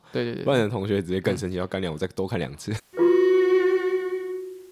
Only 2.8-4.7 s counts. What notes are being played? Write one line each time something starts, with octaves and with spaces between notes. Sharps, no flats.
F4 F#4 B4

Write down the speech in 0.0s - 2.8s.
对对对，不然同学直接更生气，要干掉我再多看两次。